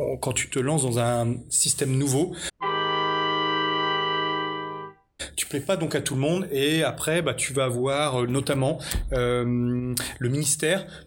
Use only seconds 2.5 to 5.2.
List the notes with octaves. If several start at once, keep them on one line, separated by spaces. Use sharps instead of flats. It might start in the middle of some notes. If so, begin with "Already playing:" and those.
G#2 D#3 G4 G5 B5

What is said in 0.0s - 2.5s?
quand tu te lances dans un système nouveau,